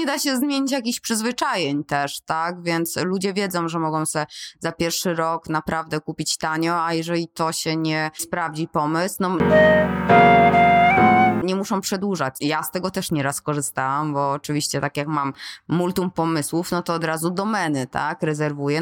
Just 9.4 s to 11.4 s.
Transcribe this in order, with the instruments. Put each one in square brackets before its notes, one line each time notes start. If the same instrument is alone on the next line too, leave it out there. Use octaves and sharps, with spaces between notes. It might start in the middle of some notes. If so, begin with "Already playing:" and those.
Already playing: [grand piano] E2 C#3 F#3 A#3
[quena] D#5
[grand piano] E2 C#3 F#3 A#3 [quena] F5
[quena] F5
G5
[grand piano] A2 F3 G#3 C4 [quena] F#5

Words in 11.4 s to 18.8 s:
nie muszą przedłużać. Ja z tego też nieraz korzystałam, bo oczywiście tak jak mam multum pomysłów, no to od razu domeny, tak, rezerwuję,